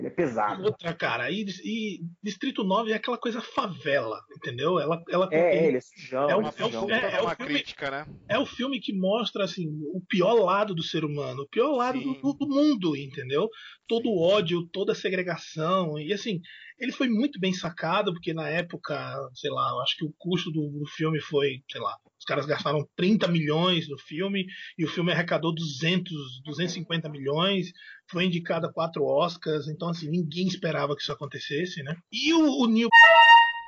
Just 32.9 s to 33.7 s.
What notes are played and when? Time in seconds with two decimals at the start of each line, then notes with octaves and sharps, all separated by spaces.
32.93 A#5
33.03 E5
33.13 A#5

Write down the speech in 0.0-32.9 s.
ele é pesado. Outra, cara, e, e, Distrito 9 é aquela coisa favela, entendeu? Ela, ela é, ele, ele é sujão. É, uma, é, sujão. é, é, é uma filme, crítica, né? É o filme que mostra, assim, o pior lado do ser humano, o pior lado do, do, mundo, entendeu? Todo o ódio, toda a segregação, e assim, ele foi muito bem sacado, porque na época, sei lá, eu acho que o custo do, do, filme foi, sei lá, os caras gastaram 30 milhões no filme e o filme arrecadou 200, 250 milhões, foi indicado a quatro Oscars, então assim, ninguém esperava que isso acontecesse, né? E o, o Neil